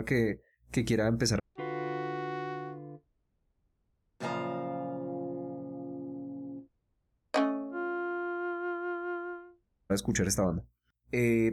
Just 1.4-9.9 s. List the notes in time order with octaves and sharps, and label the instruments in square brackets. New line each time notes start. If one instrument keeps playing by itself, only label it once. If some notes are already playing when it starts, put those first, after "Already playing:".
[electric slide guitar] D3 F4 B4 [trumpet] F#4
[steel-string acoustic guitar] F#2 A#2 C#3 F3 F5 A#5
[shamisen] A3 C#4 D#5
[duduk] F4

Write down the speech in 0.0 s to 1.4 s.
que, que quiera empezar